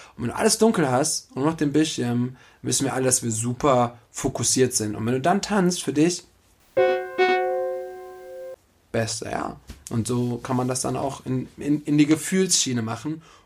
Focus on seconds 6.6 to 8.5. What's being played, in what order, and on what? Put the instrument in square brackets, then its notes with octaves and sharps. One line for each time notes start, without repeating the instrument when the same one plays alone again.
[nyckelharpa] F#4 [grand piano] C5
[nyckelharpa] F#4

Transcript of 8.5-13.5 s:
besser, ja. Und so kann man das dann auch in, in, in die Gefühlsschiene machen.